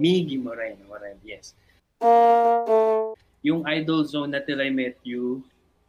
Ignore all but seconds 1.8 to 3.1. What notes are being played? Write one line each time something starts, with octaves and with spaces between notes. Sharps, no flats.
A#3
A3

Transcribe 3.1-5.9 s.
Yung Idol Zone na Till I Met You,